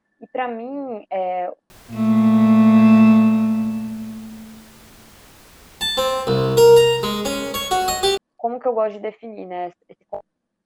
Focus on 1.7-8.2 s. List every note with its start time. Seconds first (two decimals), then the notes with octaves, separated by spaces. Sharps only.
1.92 A#2 A3
5.81 A5
5.97 C4
6.27 C2
6.57 A#4
6.76 A#5
7.03 G#3
7.25 C#4
7.54 C#5
7.71 F#4
7.88 D#5
8.03 G4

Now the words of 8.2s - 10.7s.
como que eu gosto de definir, né, esse